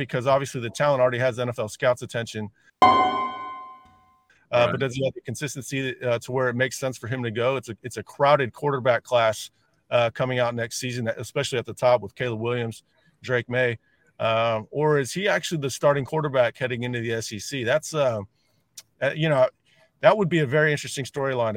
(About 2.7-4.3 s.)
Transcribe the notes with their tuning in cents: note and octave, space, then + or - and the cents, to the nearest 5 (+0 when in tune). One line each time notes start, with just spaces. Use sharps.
F#5 +15 C6 -5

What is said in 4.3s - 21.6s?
Uh, right. But does he have the consistency uh, to where it makes sense for him to go? It's a it's a crowded quarterback class uh, coming out next season, especially at the top with Caleb Williams, Drake Maye, um, or is he actually the starting quarterback heading into the SEC? That's uh, uh, you know that would be a very interesting storyline.